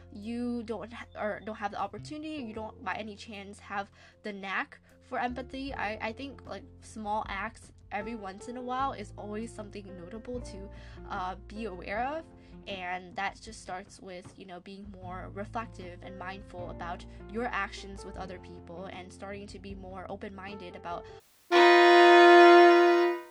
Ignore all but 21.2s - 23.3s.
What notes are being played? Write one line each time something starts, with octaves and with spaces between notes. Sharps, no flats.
D#4 F4 B4